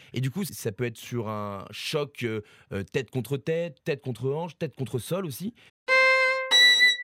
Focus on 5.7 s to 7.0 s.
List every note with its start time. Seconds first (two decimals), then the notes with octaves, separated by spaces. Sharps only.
5.89 C5
6.51 B6